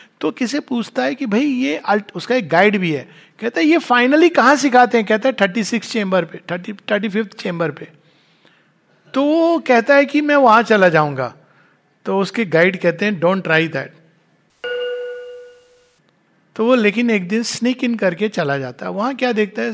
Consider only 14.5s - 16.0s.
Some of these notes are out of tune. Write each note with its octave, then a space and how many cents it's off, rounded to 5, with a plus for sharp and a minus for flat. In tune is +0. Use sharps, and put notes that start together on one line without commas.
B4 -10